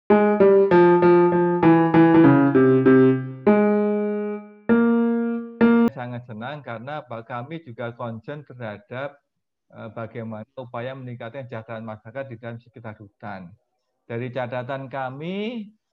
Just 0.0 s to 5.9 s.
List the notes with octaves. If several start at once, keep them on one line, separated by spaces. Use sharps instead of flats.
G#3
G3
F3
F3
F3
E3
E3
E3
C#3
C3
C3
G#3
A#3
A#3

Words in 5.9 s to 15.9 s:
sangat senang? Karena kami juga concern terhadap uh, bagaimana upaya meningkatkan kesejahteraan masyarakat di dalam sekitar hutan. Dari catatan kami,